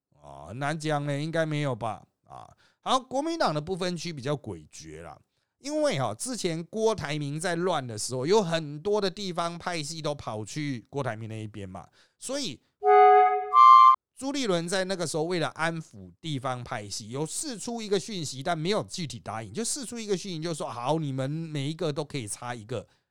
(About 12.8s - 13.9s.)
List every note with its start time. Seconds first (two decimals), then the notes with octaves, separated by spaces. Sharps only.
12.84 G#4 F#5
13.53 C6 D6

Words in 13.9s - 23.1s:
朱立伦在那个时候为了安抚地方派系，有试出一个讯息，但没有具体答应，就试出一个讯息，就说好，你们每一个都可以插一个